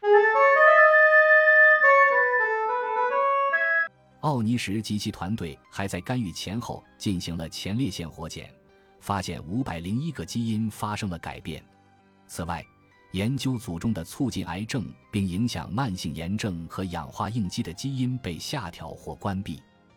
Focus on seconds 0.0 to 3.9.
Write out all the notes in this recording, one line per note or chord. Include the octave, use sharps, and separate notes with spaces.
G#4
A4 A6
C#5
D#5
E5
D#5
C#5
C#5
B4
A4
B4
A4
B4
C#5
E5 G#6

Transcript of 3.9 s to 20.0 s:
奥尼什及其团队还在干预前后进行了前列腺活检，发现五百零一个基因发生了改变。此外，研究组中的促进癌症并影响慢性炎症和氧化应激的基因被下调或关闭，